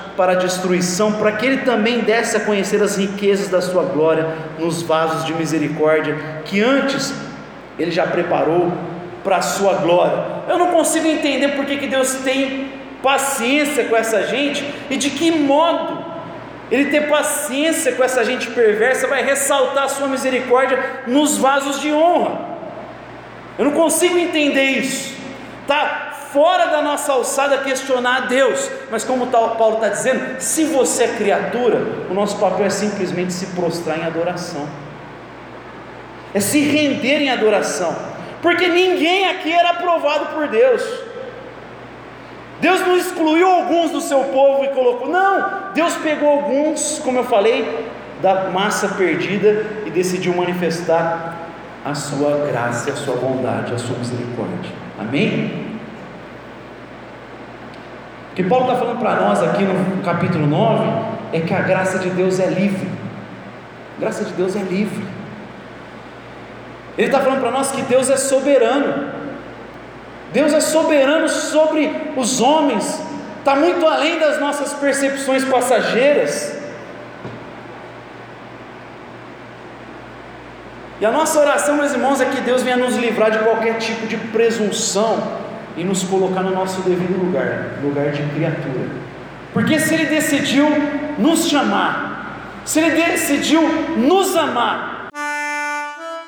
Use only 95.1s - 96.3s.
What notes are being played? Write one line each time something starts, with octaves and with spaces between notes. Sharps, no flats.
D4
E4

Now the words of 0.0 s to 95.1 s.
para a destruição, para que ele também desse a conhecer as riquezas da sua glória nos vasos de misericórdia, que antes ele já preparou para a sua glória. Eu não consigo entender por que, que Deus tem paciência com essa gente e de que modo ele ter paciência com essa gente perversa vai ressaltar a sua misericórdia nos vasos de honra. Eu não consigo entender isso. Tá fora da nossa alçada questionar a Deus, mas como Paulo está dizendo, se você é criatura, o nosso papel é simplesmente se prostrar em adoração, é se render em adoração, porque ninguém aqui era aprovado por Deus. Deus não excluiu alguns do seu povo e colocou, não, Deus pegou alguns, como eu falei, da massa perdida e decidiu manifestar a sua graça, a sua bondade, a sua misericórdia. Amém? O que Paulo está falando para nós aqui no capítulo 9 é que a graça de Deus é livre. A graça de Deus é livre. Ele está falando para nós que Deus é soberano. Deus é soberano sobre os homens, está muito além das nossas percepções passageiras. E a nossa oração, meus irmãos, é que Deus venha nos livrar de qualquer tipo de presunção e nos colocar no nosso devido lugar, lugar de criatura. Porque se Ele decidiu nos chamar, se Ele decidiu nos amar,